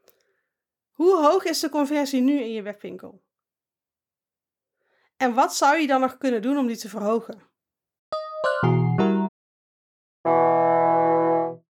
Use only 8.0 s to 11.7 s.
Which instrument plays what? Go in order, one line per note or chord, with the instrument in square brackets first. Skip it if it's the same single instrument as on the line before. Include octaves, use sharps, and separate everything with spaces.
[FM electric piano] D#5
C5 D5 E5 F6 F#6
B2 E3 F#4 G#4 C7
G3 E4 F#4 A#4
[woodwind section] B2 E3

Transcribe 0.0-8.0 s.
Hoe hoog is de conversie nu in je webwinkel? En wat zou je dan nog kunnen doen om die te verhogen?